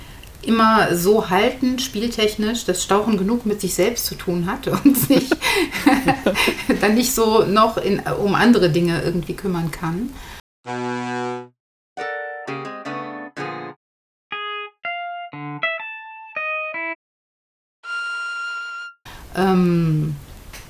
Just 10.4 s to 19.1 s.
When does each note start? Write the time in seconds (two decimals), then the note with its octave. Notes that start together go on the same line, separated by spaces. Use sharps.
10.65 B2
11.97 A4 A#4 D5 F#5
12.47 C#3 A#3 G4 G#4
12.65 G#3 C4
12.85 C#3 A3 B3 D4 B4
13.37 A#2 D3 F3 A#3 B3 G#4
14.32 G#4
14.85 F5
15.33 D3
15.63 E5
15.80 A5
16.36 D#5
16.74 E4
17.87 F6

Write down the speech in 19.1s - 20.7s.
Ähm,